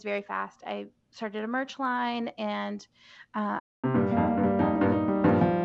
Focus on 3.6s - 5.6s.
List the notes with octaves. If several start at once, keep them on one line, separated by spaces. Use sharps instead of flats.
C3
G2 A#2 G3
A#3
F2 G#2
A#3
G2
G3
F2 G#2 D#4
D#4
G2 A#2
D#4
G3
G2 A#2 F3
F3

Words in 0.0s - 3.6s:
very fast. I started a merch line and uh,